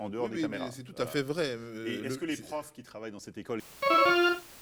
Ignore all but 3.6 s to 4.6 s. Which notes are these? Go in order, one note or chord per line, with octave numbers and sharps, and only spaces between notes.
C#5
E4
C#5
F4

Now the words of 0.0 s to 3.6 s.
en dehors des caméras. C'est tout à fait vrai. Est-ce que les profs qui travaillent dans cette école